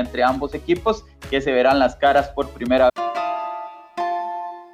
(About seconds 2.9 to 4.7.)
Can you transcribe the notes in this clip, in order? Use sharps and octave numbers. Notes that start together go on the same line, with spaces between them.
F4 D5
E4 F5 A5 D#6
F4 A5